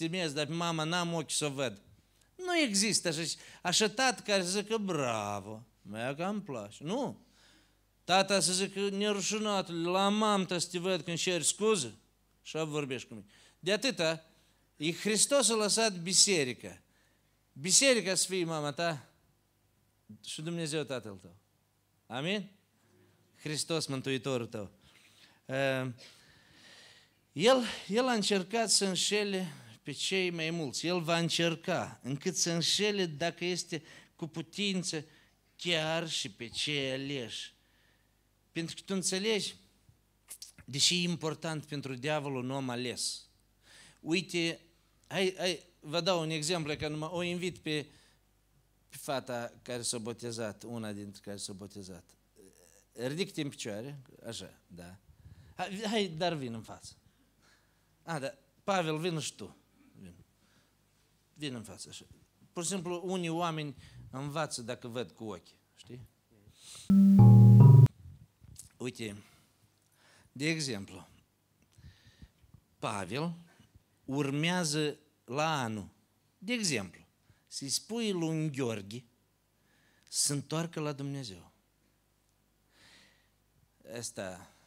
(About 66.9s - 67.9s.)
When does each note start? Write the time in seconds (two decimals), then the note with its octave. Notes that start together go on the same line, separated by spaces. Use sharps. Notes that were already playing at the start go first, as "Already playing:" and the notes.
Already playing: G3
67.19 A#2
67.60 C#3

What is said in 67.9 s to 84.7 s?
Uite, de exemplu, Pavel urmează la anul, de exemplu, să-i spui lui Gheorghe să întoarcă la Dumnezeu. Asta,